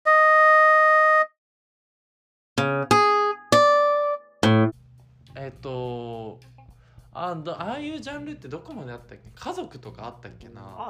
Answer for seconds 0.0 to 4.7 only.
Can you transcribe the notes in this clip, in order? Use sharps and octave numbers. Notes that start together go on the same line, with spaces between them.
D#5
C#3
G#4
D5
A2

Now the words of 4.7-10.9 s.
う。えっとあどああいうジャンルってどこまであったっけ？家族とかあったっけな？